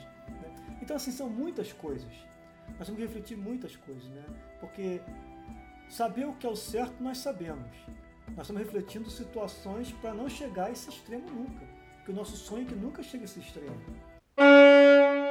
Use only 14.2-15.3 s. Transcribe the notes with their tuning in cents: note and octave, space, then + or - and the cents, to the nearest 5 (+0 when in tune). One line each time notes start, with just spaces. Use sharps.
C#4 +35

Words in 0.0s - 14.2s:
né? Então, assim, são muitas coisas. Nós temos que refletir muitas coisas, né? Porque saber o que é o certo nós sabemos. Nós Nós estamos refletindo situações para não chegar a esse extremo nunca. Porque o nosso sonho é que nunca chegue a esse extremo.